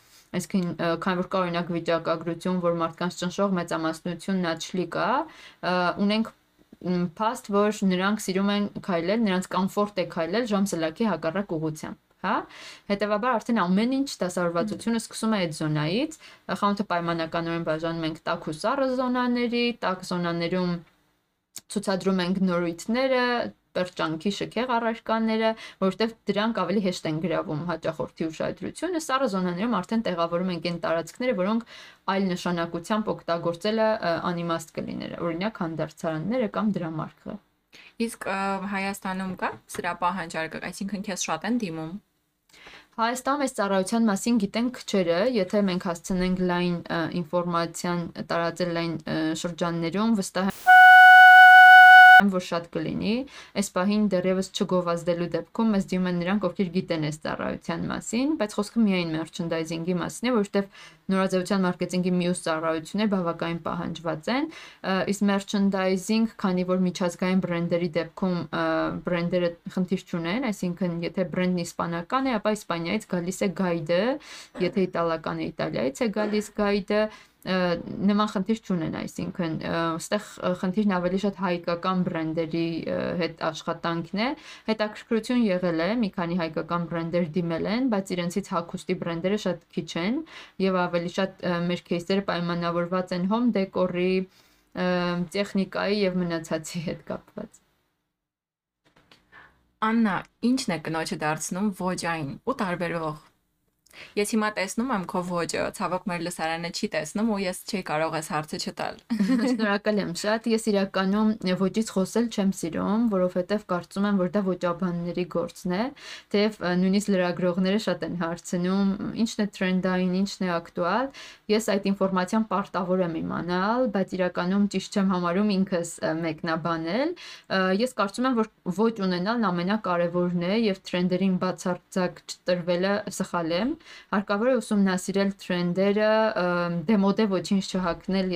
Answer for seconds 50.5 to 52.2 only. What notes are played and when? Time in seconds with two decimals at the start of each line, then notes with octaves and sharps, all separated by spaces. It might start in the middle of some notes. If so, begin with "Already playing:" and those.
50.68 F#5